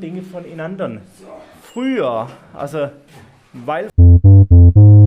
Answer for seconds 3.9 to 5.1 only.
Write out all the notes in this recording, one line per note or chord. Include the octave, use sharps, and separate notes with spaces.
F2
G2
F2
G#2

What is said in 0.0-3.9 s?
Dinge voneinander. Früher, also weil